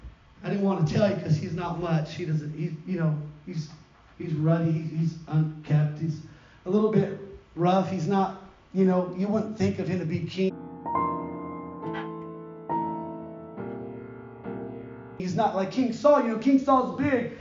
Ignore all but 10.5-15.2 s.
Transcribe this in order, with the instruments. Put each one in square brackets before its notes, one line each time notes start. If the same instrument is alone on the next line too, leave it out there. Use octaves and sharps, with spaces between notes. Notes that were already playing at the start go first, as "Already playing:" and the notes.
Already playing: [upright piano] E2 C3 F3 A#3 D4
[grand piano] A#5
[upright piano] E2 C3 F3 A#3 D4 [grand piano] C6
[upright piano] E3 A3 E4 A4
[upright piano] E3 A3 E4 A4 [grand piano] A#5
[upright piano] C2 A#2 G3
C2 A#2 G3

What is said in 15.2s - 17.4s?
He's not like King Saul. You know, King Saul's big.